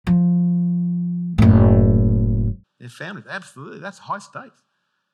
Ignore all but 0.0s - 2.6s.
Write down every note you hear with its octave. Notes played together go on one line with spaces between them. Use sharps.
F3
F#1 A2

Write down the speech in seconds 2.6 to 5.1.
their families. Absolutely, that's high stakes.